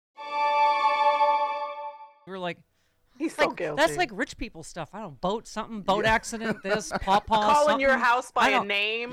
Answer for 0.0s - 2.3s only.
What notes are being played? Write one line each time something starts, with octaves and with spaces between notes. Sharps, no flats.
D5 A5 C#6 D6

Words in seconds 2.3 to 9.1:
We were like, He's so oh, like, guilty. That's like rich people stuff. I don't know, boat something, boat accident, this, paw paw. calling your house by a name.